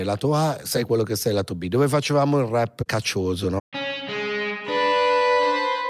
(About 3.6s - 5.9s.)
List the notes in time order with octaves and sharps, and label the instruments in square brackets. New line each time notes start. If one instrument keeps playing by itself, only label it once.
[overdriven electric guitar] C#4
G#3
[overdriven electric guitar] D4 [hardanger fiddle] B4
[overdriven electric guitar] C5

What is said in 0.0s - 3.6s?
lato A, sei quello che sei, lato B, dove facevamo il rap caccioso, no?